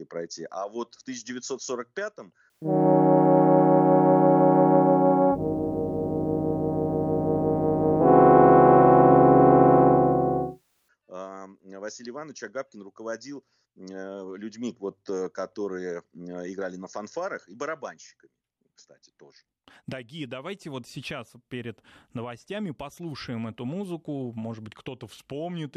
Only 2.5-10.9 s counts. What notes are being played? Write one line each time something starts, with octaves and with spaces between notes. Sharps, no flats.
D#3 F#3 C#4
G#1 F#2 D#3
C#2 C#3 E3 C4 F#4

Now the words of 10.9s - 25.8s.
э, Василий Иванович Агапкин руководил людьми, вот, э, которые играли на фанфарах, и барабанщиками, кстати, тоже. Да, Ги, давайте вот сейчас перед новостями послушаем эту музыку. Может быть, кто-то вспомнит